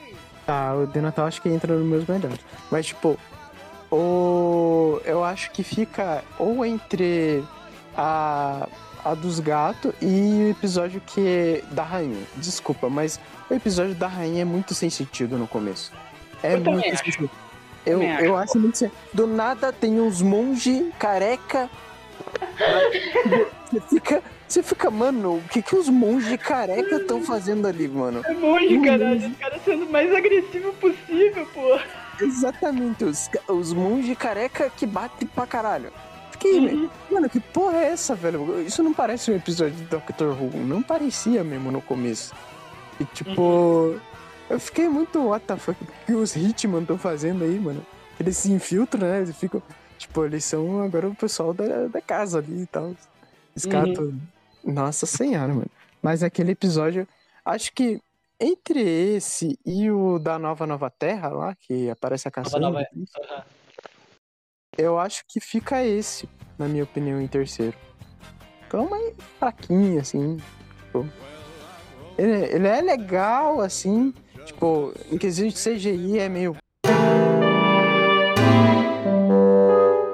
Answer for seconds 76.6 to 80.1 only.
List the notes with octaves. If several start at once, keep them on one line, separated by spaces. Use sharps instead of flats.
C#3 E3 A3 G4 A#4
G3 D5
A2 G#3 A#3 C4 E4 G4
G3
G2
G#4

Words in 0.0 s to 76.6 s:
Tá, o de Natal acho que entra nos meus melhores. Mas, tipo, o. Eu acho que fica ou entre a. A dos gatos e o episódio que é da rainha. Desculpa, mas o episódio da rainha é muito sem sentido no começo. É Eu muito acho. sem sentido. Eu, Também eu acho. muito sem Do nada tem uns monge careca. Você fica. Você fica, mano, o que que os monges careca estão fazendo ali, mano? É monge, caralho. Os caras sendo o mais agressivo possível, pô. Exatamente, os, os monges careca que batem pra caralho. Fiquei, mano, que porra é essa, velho? Isso não parece um episódio de Doctor Who. Não parecia mesmo no começo. E tipo, eu fiquei muito, what the fuck, o que os Hitman estão fazendo aí, mano? Eles se infiltram, né? Eles ficam, tipo, eles são agora o pessoal da, da casa ali e tal. Os caras tão- Nossa senhora, mano. Mas aquele episódio, acho que entre esse e o da Nova Nova Terra lá, que aparece a caçamba, Nova- Aham. Eu acho que fica esse, na minha opinião, em terceiro. Então, mais fraquinho, assim. Tipo, ele, ele é legal, assim. Tipo, em quesito de CGI é meio.